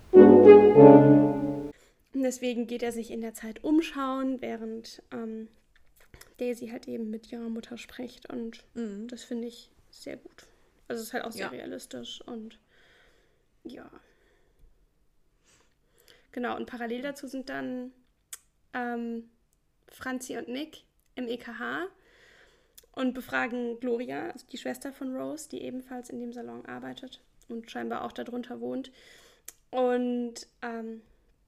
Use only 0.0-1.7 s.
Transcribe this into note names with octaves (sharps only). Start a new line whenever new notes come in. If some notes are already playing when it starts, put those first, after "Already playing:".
G#2 G#3 B3 D4 F#4
G#4
C#3 G#3 D4 A4